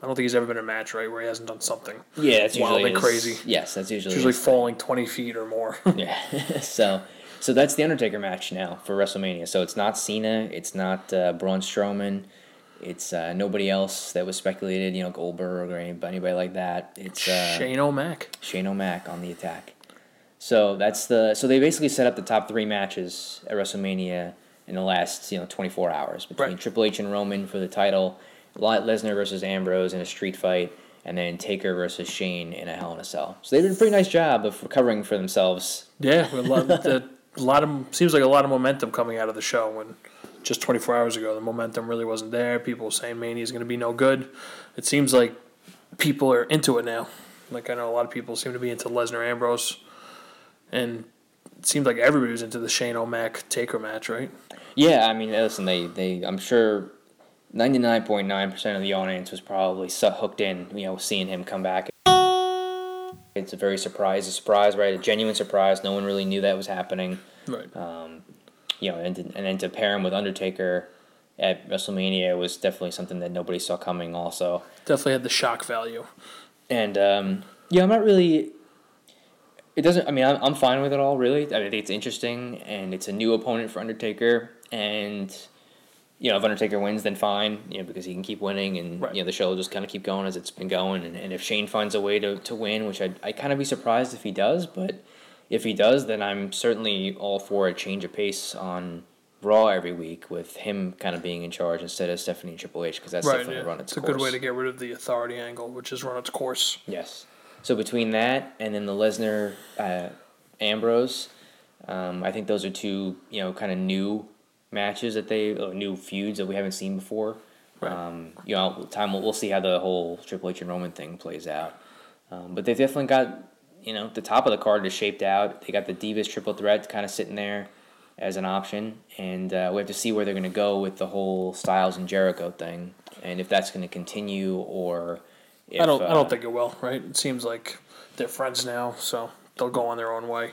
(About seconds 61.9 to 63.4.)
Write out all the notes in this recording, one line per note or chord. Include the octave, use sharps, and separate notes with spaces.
F#4